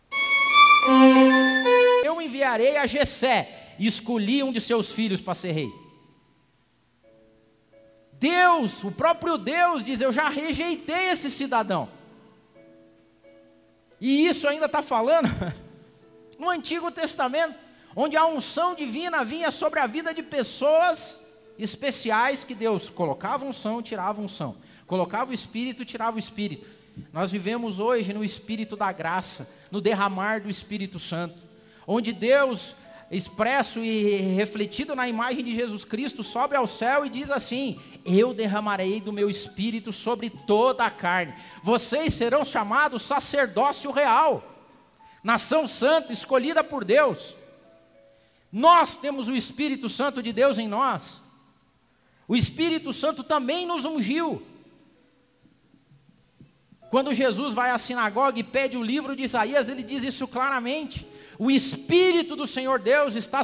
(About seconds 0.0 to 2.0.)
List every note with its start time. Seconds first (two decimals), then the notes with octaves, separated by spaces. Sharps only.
0.14 C#6
0.53 D6
0.85 C4
1.31 A6
1.64 B4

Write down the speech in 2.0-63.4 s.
eu enviarei a Jessé. Escolhi um de seus filhos para ser rei. Deus, o próprio Deus diz: Eu já rejeitei esse cidadão. E isso ainda está falando no Antigo Testamento, onde a unção divina vinha sobre a vida de pessoas especiais que Deus colocava unção, tirava unção, colocava o espírito, tirava o espírito. Nós vivemos hoje no espírito da graça, no derramar do Espírito Santo, onde Deus, expresso e refletido na imagem de Jesus Cristo, sobe ao céu e diz assim: Eu derramarei do meu espírito sobre toda a carne. Vocês serão chamados sacerdócio real, nação santa, escolhida por Deus. Nós temos o Espírito Santo de Deus em nós. O Espírito Santo também nos ungiu. Quando Jesus vai à sinagoga e pede o livro de Isaías, ele diz isso claramente. O Espírito do Senhor Deus está